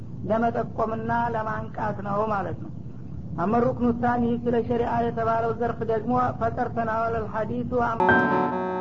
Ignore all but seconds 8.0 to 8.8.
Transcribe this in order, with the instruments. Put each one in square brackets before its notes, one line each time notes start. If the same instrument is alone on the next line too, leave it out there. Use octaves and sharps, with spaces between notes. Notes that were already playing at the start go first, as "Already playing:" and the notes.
Already playing: [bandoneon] F#3 [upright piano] A5
[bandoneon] D3 [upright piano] G6
[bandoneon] F#3
F#3